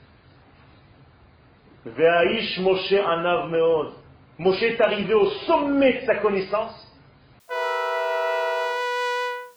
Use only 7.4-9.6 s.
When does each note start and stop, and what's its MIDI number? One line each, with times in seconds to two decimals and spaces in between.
7.51 8.85 67
7.51 8.85 70
7.51 9.53 71
7.51 8.85 76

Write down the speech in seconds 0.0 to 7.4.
Ve'aïsh Moshe Anav Meod. Moshe est arrivé au sommet de sa connaissance.